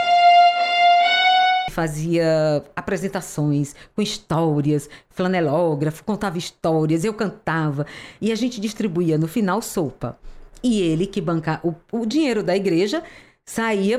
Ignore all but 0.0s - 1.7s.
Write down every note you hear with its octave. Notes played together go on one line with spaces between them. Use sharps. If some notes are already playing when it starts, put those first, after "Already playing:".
Already playing: F5
F5
F#5